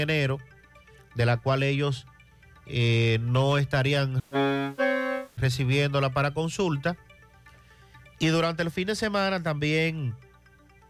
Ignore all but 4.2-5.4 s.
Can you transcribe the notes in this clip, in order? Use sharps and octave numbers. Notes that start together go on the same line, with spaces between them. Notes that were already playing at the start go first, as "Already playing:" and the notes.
C#3
C4 C#5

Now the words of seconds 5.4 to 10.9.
recibiéndola para consulta. Y durante el fin de semana también